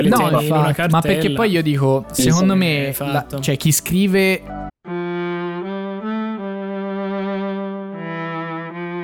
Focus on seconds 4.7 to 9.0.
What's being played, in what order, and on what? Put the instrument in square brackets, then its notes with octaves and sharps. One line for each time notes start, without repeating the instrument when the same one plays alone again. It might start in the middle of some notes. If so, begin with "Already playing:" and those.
[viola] F3
G3
A3
G3
E3
F3